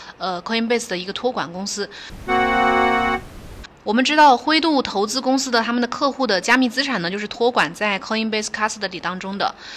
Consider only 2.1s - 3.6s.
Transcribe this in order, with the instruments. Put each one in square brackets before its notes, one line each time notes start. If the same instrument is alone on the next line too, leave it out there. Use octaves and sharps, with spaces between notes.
[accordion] A#3 C4 F#4 F#5